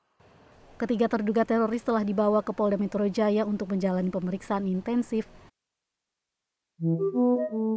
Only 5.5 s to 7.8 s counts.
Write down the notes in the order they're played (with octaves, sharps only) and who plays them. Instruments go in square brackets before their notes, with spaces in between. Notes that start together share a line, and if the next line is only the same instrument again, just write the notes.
[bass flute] E3
G4
B3
D#5
A3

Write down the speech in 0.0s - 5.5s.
Ketiga terduga teroris telah dibawa ke Polda Metro Jaya untuk menjalani pemeriksaan intensif